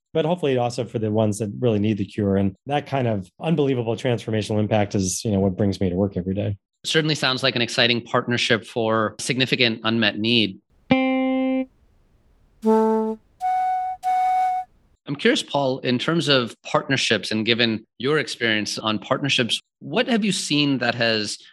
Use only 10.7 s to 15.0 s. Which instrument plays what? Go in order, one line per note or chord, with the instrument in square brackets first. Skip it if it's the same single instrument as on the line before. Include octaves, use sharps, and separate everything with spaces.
[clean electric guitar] C4
[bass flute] A3
F#5
F#5